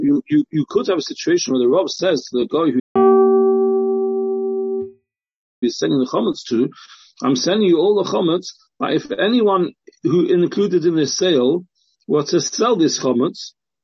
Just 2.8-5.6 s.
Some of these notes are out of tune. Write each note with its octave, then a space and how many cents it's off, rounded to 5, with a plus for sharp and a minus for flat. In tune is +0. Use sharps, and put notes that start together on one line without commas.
A#3 +0 G4 -30